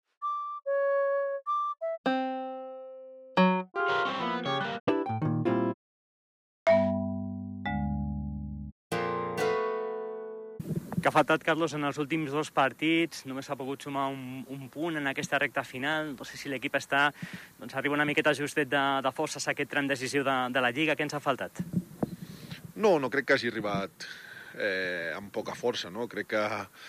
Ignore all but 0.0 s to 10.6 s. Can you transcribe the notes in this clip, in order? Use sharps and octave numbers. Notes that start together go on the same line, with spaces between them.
D6
C#5
D6
E5
C4
F#3
F4 G4 G#4
A#4 B4 C#5
G3 C4 C#4 C5 C#6
F3 A#3 B3 E4
C#3 G4 C#5
G3 A#3 F#6
D4 E4 G4 B4 D5 E5
A2 G5
A#2 D#3
A#2 G3 C4 E4 F4
G2 G3 B3 E5
D2 D3 G#3
F2 A#2 A#3 F4 G#4
A3 B3 F#4 A4 B4 F5